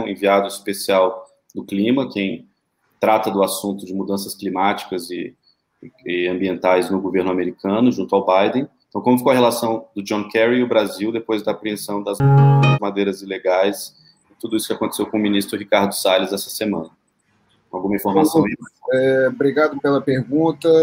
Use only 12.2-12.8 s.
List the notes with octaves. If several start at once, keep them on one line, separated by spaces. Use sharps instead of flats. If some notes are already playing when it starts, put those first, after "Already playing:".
Already playing: C#3
A#3
F3 D#5